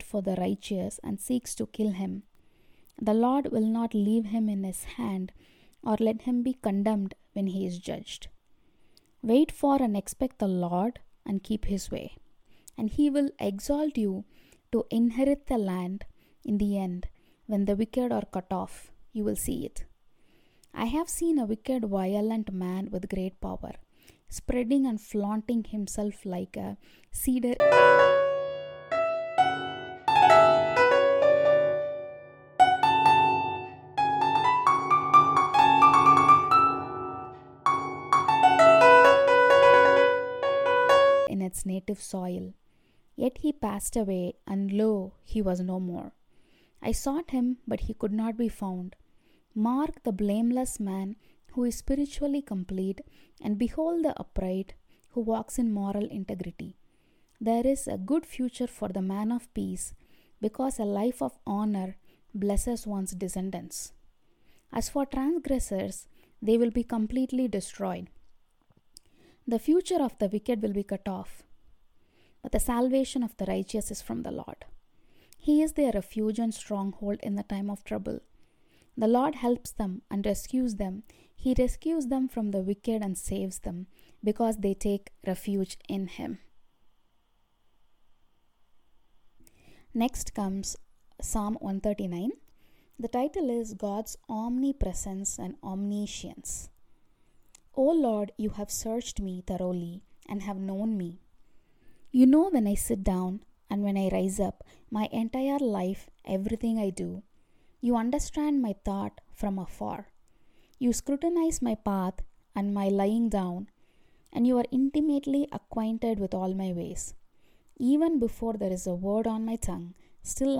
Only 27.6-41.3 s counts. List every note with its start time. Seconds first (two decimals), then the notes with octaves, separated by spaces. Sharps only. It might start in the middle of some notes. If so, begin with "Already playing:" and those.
Already playing: D5 E5
27.72 B4
27.77 C#5
27.99 C#5
28.92 E5
29.38 F#5
30.08 A5
30.16 G#5
30.22 F#5
30.30 E5
30.76 B4
30.91 C#5
31.22 D5
31.45 D5
32.60 F#5
32.83 A5
33.06 A5
33.98 G#5
34.21 A5
34.35 A5
34.44 B5
34.67 C#6
34.91 D6
35.14 D6
35.37 C#6
35.54 G#5
35.59 A5
35.82 D6
35.94 C#6
36.06 D6
36.17 C#6
36.28 D6
36.51 E6
37.66 C#6
38.13 C#6
38.28 A5
38.43 F#5
38.59 E5
38.81 B4
39.04 C#5
39.28 B4
39.50 C#5
39.63 B4
39.74 C#5
39.85 C#5
39.96 B4
40.43 C#5
40.66 B4
40.89 C#5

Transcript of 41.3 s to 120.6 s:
in its native soil. Yet he passed away, and lo, he was no more. I sought him, but he could not be found. Mark the blameless man who is spiritually complete, and behold the upright who walks in moral integrity. There is a good future for the man of peace, because a life of honor blesses one's descendants. As for transgressors, they will be completely destroyed. The future of the wicked will be cut off, but the salvation of the righteous is from the Lord. He is their refuge and stronghold in the time of trouble. The Lord helps them and rescues them. He rescues them from the wicked and saves them because they take refuge in Him. Next comes Psalm 139. The title is God's Omnipresence and Omniscience. O Lord, you have searched me thoroughly and have known me. You know when I sit down and when I rise up, my entire life, everything I do. You understand my thought from afar. You scrutinize my path and my lying down, and you are intimately acquainted with all my ways. Even before there is a word on my tongue, still